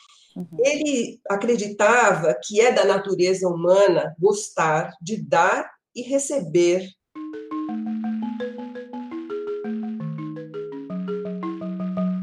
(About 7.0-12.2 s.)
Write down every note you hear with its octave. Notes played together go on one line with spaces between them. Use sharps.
D#4
A4
D#4
A3
A3
A3
B3
B4
B3
B4
B3
E4
G#4
G#4
A3
A3
D#3
D#4
B4
G#4
C#4
F#3
G#4
F#3
E4
F#3
F#3
F#3